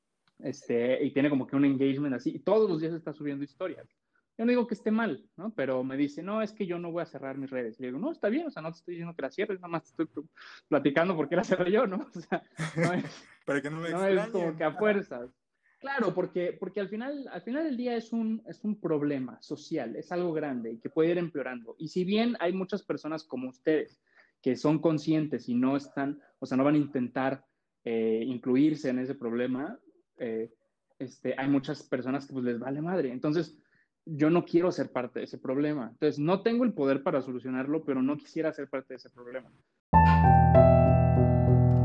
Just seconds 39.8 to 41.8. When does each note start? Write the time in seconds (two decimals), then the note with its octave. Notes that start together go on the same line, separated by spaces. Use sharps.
39.93 E2 A5
40.24 B2 G5
40.55 B2 E5
40.86 B2
41.16 B2
41.47 B2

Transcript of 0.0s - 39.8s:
este, y tiene como que un engagement así, y todos los días está subiendo historias. Yo no digo que esté mal, ¿no? Pero me dice, no, es que yo no voy a cerrar mis redes. Y le digo, no, está bien, o sea, no te estoy diciendo que la cierres, nada más te estoy platicando por qué la cerré yo, ¿no? O sea, no es, Para que no me no es como que a fuerzas. Claro, porque, porque al, final, al final del día es un, es un problema social, es algo grande y que puede ir empeorando. Y si bien hay muchas personas como ustedes que son conscientes y no están, o sea, no van a intentar eh, incluirse en ese problema, eh, este, hay muchas personas que pues les vale madre. Entonces, yo no quiero ser parte de ese problema. Entonces, no tengo el poder para solucionarlo, pero no quisiera ser parte de ese problema.